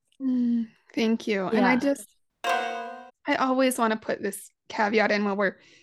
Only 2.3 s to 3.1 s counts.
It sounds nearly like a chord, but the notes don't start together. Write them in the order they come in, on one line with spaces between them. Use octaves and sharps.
A#3 C5 B3